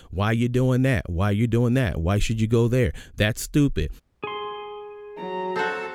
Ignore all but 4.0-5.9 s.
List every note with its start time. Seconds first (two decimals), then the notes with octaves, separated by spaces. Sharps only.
4.24 G#4 C6
5.17 F#3 A#5
5.56 C4 F#4 A4 A5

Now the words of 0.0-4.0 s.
Why are you doing that? Why are you doing that? Why should you go there? That's stupid.